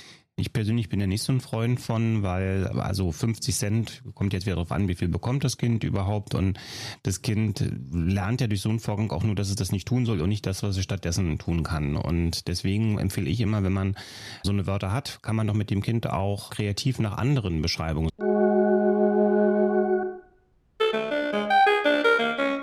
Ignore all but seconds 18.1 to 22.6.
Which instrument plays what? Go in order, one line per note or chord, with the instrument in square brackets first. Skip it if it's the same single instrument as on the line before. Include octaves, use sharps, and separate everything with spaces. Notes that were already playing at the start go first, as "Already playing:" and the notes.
[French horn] G#3 [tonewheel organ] F#4
[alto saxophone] A4
A3
D4
G#3
G5
G#4
D4
A#4
A#3
C#4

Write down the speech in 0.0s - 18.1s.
Ich persönlich bin ja nicht so ein Freund von, weil also 50 Cent kommt jetzt wieder darauf an, wie viel bekommt das Kind überhaupt und das Kind lernt ja durch so einen Vorgang auch nur, dass es das nicht tun soll und nicht das, was es stattdessen tun kann. Und deswegen empfehle ich immer, wenn man so eine Wörter hat, kann man doch mit dem Kind auch kreativ nach anderen Beschreibungen